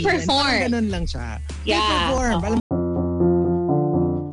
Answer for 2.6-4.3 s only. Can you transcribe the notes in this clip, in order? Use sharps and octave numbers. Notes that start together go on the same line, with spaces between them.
F2
F2
F3
F3
D3
F2